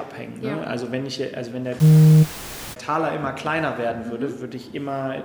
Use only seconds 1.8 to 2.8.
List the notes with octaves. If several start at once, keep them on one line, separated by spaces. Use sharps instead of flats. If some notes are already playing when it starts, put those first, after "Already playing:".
Already playing: D#3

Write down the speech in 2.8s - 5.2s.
Taler immer kleiner werden würde, mhm. würde ich immer